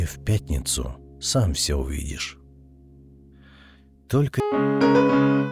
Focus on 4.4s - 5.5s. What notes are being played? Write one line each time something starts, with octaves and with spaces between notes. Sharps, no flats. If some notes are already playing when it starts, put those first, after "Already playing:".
Already playing: G#4
C#3 G#3 C#4
C#3 G#3 C#4 A#4
B4
C#3 G#3 C#4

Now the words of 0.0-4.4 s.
в пятницу, сам все увидишь». Только